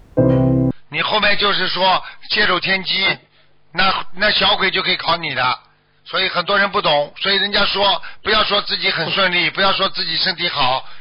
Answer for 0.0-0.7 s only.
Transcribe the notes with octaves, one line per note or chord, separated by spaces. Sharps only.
C2 C3 E3 C5